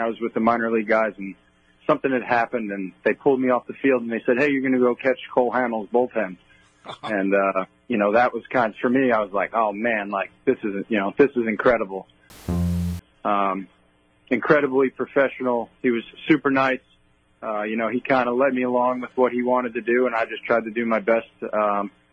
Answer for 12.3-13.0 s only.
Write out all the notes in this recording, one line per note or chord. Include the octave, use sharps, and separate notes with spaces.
F2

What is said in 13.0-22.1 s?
Um, incredibly professional. He was super nice. Uh, you know, he kind of led me along with what he wanted to do and I just tried to do my best, um,